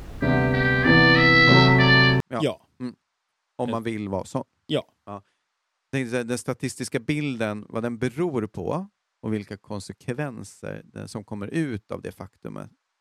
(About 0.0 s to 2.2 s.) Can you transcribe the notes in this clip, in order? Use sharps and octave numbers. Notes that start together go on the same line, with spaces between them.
D2 C3 G3 B3 G4
G4
C3 E3 B3 D5
E5
C3 F#3 A3
D5